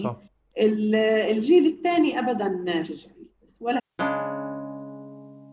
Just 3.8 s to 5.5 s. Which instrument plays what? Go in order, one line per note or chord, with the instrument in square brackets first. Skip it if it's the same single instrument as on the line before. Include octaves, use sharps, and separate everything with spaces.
[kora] C#3 G#3 D4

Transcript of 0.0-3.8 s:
صح. الجيل الثاني ابدا ما رجع ولا